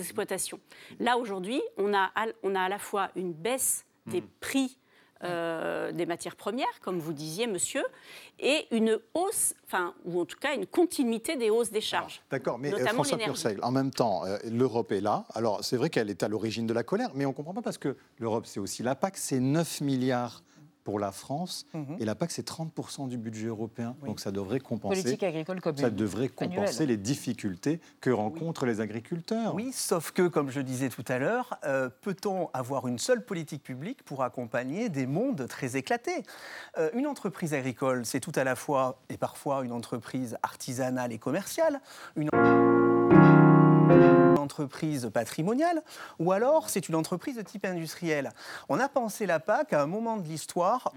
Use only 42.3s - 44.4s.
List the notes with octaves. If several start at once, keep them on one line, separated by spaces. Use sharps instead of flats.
A#2 F3 A#3 C#4 F4
D#3 F#3 C#4 F4
C#3 F3 C4 F4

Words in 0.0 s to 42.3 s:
exploitations. Là, aujourd'hui, on a, à- on a à la fois une baisse des prix euh, des matières premières, comme vous disiez, monsieur, et une hausse, enfin, ou en tout cas une continuité des hausses des charges. D'accord, mais euh, notamment François. Purcell, en même temps, euh, l'Europe est là. Alors, c'est vrai qu'elle est à l'origine de la colère, mais on ne comprend pas parce que l'Europe, c'est aussi la PAC, c'est 9 milliards pour la France. Mhm. Et la PAC, c'est 30% du budget européen. Donc ça devrait compenser. Politique agricole commune. Ça devrait compenser Annuelle. les difficultés que rencontrent les agriculteurs. Oui, sauf que, comme je disais tout à l'heure, euh, peut-on avoir une seule politique publique pour accompagner des mondes très éclatés? Euh, Une entreprise agricole, c'est tout à la fois et parfois une entreprise artisanale et commerciale, une